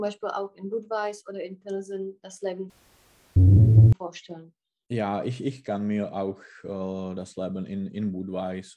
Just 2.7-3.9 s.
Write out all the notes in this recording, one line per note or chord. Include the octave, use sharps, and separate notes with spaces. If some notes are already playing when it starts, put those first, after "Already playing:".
F#2
G2
A2
A2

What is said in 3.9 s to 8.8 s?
vorstellen? Ja, ich, ich kann mir auch äh, das Leben in, in Budweis